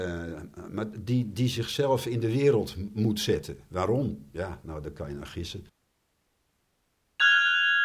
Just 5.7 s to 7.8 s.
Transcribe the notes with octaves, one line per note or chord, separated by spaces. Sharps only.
F6 F#6 G#6 F7